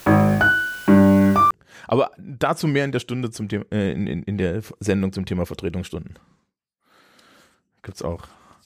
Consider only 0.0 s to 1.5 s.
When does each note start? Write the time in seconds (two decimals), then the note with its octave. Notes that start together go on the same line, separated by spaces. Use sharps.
0.06 G#1
0.41 F#6
0.88 G2
1.36 D6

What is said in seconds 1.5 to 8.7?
Aber dazu mehr in der Stunde zum Thema, äh, in, in, in der Sendung zum Thema Vertretungsstunden. Gibt's auch.